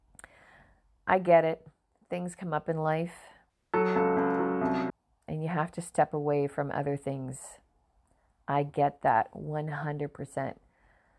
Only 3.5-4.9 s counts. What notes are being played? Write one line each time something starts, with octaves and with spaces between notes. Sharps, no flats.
F#3 A4
C#2 A4
C#2
F#3
C2